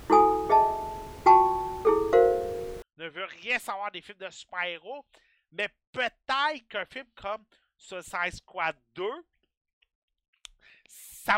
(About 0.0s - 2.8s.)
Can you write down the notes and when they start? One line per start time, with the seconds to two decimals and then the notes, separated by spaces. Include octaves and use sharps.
0.10 E4 F#4 A4 G#5 D#6
0.49 G#4 D#5 E5 A5
1.26 F4 F#4 G5 A5 C#6
1.85 E4 G#4 A4
2.13 F#4 A#4 C5 F5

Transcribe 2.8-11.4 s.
ne veut rien savoir des films de super-héros. Mais peut-être qu'un film comme Suicide Squad 2, ça